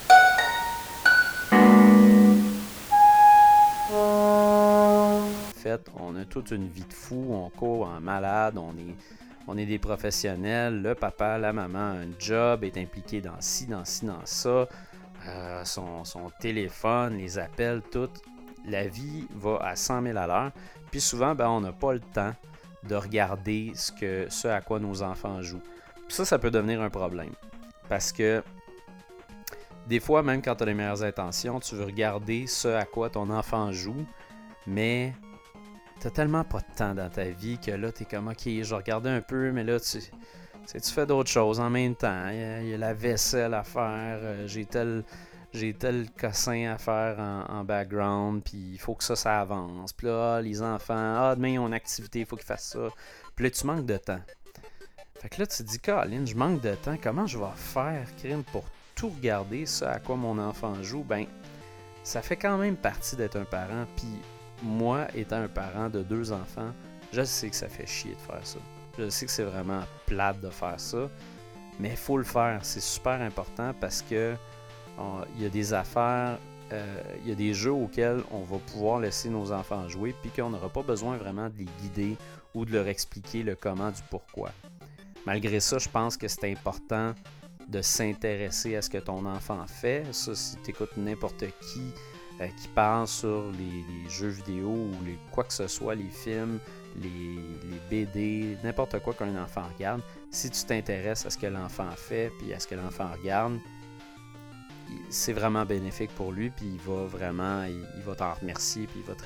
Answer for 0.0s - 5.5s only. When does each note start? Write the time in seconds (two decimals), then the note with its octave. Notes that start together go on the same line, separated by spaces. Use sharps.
0.10 F#5
0.38 A#5
1.06 F#6
1.52 G#3 A#3 B3 D4 F#4
2.93 G#5
3.90 G#3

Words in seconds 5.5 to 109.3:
fait, on a toute une vie de fou. On court en malade, on est, on est des professionnels. Le papa, la maman un job, est impliqué dans ci, dans ci, dans ça. Euh, son, son, téléphone, les appels, tout. La vie va à 100 000 à l'heure. Puis souvent, ben, on n'a pas le temps de regarder ce, que, ce à quoi nos enfants jouent. ça, ça peut devenir un problème. Parce que des fois, même quand tu as les meilleures intentions, tu veux regarder ce à quoi ton enfant joue, mais t'as tellement pas de temps dans ta vie que là, tu es comme, ok, je regardais un peu, mais là, tu, fais d'autres choses en même temps. Il y, a, la vaisselle à faire, euh, j'ai tel j'ai tel cossin à faire en, background, puis il faut que ça, ça avance. Puis là, les enfants, ah, demain, ils ont une activité, il faut qu'ils fassent ça. Puis là, tu manques de temps. Fait que là, tu te dis, Colin, je manque de temps, comment je vais faire, crime, pour tout regarder, ça à quoi mon enfant joue? Ben, ça fait quand même partie d'être un parent, puis moi, étant un parent de deux enfants, je sais que ça fait chier de faire ça. Je sais que c'est vraiment plate de faire ça. Mais il faut le faire. C'est super important parce que il y a des affaires, euh, il y a des jeux auxquels on va pouvoir laisser nos enfants jouer, puis qu'on n'aura pas besoin vraiment de les guider ou de leur expliquer le comment du pourquoi. Malgré ça, je pense que c'est important de s'intéresser à ce que ton enfant fait. Ça, si tu écoutes n'importe qui euh, qui parle sur les, jeux vidéo ou quoi que ce soit, les films, les, BD, n'importe quoi qu'un enfant regarde, si tu t'intéresses à ce que l'enfant fait puis à ce que l'enfant regarde, c'est vraiment bénéfique pour lui, puis il va vraiment, il, va t'en remercier, puis il va te